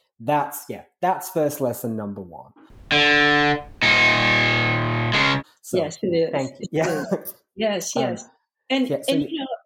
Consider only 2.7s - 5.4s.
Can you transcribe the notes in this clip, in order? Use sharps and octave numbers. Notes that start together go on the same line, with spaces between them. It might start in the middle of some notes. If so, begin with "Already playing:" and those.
D3
A#2 D#4
C#3 G#3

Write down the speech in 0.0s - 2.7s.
that's yeah, that's first lesson number one.